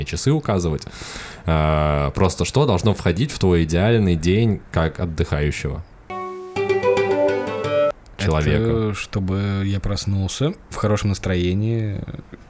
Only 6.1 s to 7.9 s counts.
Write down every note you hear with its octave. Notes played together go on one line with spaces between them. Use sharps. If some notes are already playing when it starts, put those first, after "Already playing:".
Already playing: F#4
G4
G4
B4
G4
D4
B3
A3
D3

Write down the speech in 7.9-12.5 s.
человека? Это чтобы я проснулся в хорошем настроении.